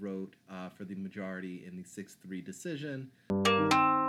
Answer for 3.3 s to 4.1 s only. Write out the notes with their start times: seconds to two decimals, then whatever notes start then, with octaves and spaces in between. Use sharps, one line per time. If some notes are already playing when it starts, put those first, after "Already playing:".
Already playing: G2
3.45 A#3
3.58 D#3
3.71 C4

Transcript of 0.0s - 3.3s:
wrote uh, for the majority in the 6 3 decision